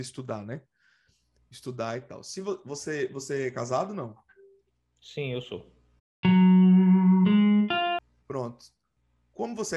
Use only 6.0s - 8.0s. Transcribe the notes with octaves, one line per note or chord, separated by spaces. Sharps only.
F#3
G#3
F4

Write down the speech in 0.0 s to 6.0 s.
estudar, né? Estudar e tal. Se vo você, você é casado, não? Sim, eu sou.